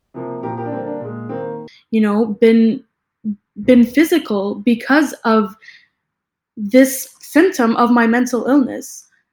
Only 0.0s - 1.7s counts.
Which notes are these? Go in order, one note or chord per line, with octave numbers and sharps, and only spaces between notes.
C3 F3 A#3
A#2 F3 A#3 G4 A#4
G4 A#4
D4
D3 G3 A#3 C4
D4
A#2 G#3
D#3 A#3 C4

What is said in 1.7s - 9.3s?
you know been been physical because of this symptom of my mental illness.